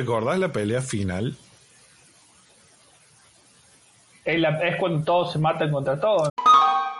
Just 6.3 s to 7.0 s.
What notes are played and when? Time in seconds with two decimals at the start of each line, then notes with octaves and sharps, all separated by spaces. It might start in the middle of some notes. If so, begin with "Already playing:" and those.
6.38 B5
6.46 D#6
6.54 C#6
6.61 G5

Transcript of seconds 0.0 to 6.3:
acordás la pelea final? Es, la- es cuando todos se matan contra todos,